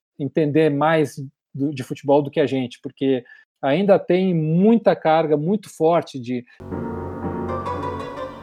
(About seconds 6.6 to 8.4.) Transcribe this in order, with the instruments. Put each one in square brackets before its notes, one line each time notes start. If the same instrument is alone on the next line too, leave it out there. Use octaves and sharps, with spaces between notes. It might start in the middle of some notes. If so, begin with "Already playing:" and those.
Already playing: [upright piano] F#1
F2 D3 F#3 A#3
F#1
F2 D3 F#3 A#3
[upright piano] F#1 [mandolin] C5 D5
[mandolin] B4 C#5
[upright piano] F#2 D3
[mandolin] B4 C#5
[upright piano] F#1 [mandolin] B4 C#5
[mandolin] C5 D5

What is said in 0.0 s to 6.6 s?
entender mais do, de futebol do que a gente, porque ainda tem muita carga muito forte de,